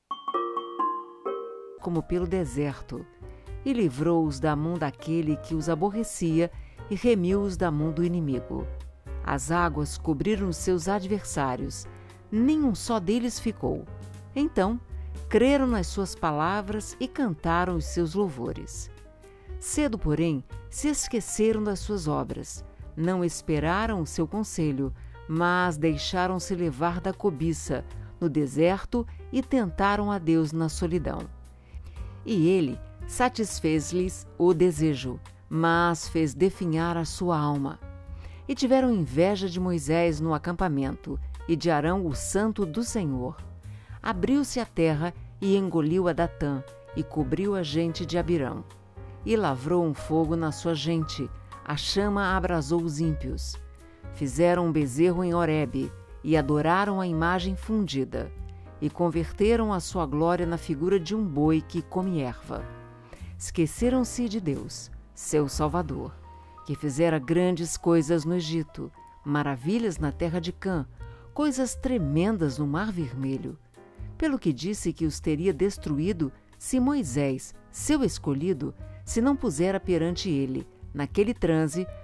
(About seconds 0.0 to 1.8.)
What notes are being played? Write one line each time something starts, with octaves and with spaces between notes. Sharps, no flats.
C#6
C#6
F4 A#4 C#5 D6
C#6
D#4 C6
G4 A#4 C#5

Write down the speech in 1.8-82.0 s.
como pelo deserto, e livrou-os da mão daquele que os aborrecia e remiu-os da mão do inimigo. As águas cobriram seus adversários, nenhum só deles ficou. Então, creram nas suas palavras e cantaram os seus louvores. Cedo, porém, se esqueceram das suas obras, não esperaram o seu conselho, mas deixaram-se levar da cobiça, no deserto e tentaram a Deus na solidão. E ele satisfez-lhes o desejo, mas fez definhar a sua alma. E tiveram inveja de Moisés no acampamento e de Arão, o santo do Senhor. abriu-se a terra e engoliu a Datã, e cobriu a gente de Abirão. E lavrou um fogo na sua gente, a chama abrasou os ímpios. Fizeram um bezerro em Horebe, e adoraram a imagem fundida, e converteram a sua glória na figura de um boi que come erva. Esqueceram-se de Deus, seu Salvador, que fizera grandes coisas no Egito, maravilhas na terra de Cã, coisas tremendas no Mar Vermelho. Pelo que disse que os teria destruído se Moisés, seu escolhido, se não pusera perante ele, naquele transe,